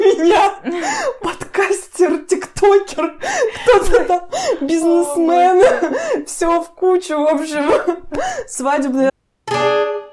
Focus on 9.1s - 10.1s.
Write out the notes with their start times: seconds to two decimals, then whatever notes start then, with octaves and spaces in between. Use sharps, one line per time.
9.48 A4
9.51 G#4
9.54 D4